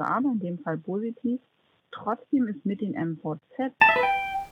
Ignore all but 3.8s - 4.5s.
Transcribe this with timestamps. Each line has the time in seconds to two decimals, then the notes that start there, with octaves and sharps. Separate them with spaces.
3.81 A5
3.89 E5
3.96 B4
4.03 G5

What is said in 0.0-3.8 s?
Aber, in dem Fall positiv. Trotzdem ist mit den MVZ